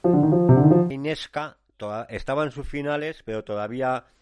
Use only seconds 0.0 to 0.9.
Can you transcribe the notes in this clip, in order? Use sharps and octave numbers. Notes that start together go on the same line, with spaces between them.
F3
D3
D#3
F3
C3
D3
D#3
F3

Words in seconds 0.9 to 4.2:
Inesca estaba en sus finales, pero todavía